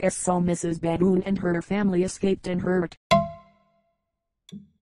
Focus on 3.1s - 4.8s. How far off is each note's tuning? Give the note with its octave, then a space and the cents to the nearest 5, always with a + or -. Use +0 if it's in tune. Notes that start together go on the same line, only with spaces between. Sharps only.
E5 +45 C6 +0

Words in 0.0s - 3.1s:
S. So Mrs. Baboon and her family escaped unhurt.